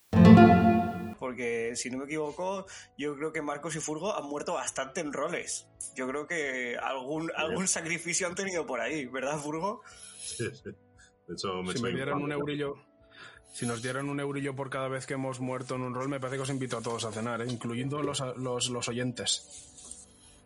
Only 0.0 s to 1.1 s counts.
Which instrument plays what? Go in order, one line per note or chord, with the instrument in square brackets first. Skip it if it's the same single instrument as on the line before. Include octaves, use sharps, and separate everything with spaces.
[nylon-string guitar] A2 F3
A3
F4